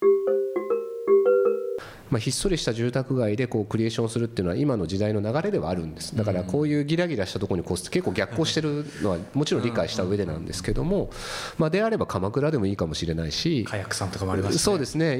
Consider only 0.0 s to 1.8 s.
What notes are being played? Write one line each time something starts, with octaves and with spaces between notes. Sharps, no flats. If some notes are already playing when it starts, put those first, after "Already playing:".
G4
C5
F#4
A#4
G4
B4
A#4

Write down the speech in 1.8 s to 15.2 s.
まあ、ひっそりした住宅街でこうクリエーションするっていうのは今の時代の流れではあるんです。だからこういうギラギラしたところにこう結構逆行してるのはもちろん理解した上でなんですけども、まあ、であれば鎌倉でもいいかもしれないし火薬さんとかもあります、ね、そうですね。